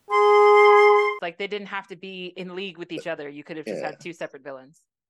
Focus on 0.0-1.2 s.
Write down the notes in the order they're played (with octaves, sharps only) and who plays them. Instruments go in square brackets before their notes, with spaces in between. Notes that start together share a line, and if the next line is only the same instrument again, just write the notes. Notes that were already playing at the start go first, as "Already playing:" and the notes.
[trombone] G#4 [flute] C6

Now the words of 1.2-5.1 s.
Like they didn't have to be in league with each other. You could have just yeah. had two separate villains.